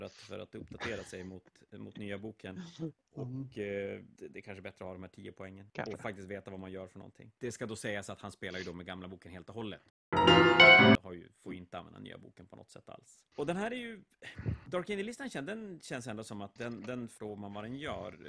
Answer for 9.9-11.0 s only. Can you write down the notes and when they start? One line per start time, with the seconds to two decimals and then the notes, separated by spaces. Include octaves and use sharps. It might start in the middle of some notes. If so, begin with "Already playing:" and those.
10.13 F1 A#5
10.27 E2 F4 F7
10.60 C5 E5 F#5
10.79 A2 C3 G3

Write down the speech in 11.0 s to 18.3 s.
och har ju, får ju inte använda nya boken på något sätt alls. Och den här är ju... Dark Angel-listan känns, den känns ändå som att den, den får man vad den gör.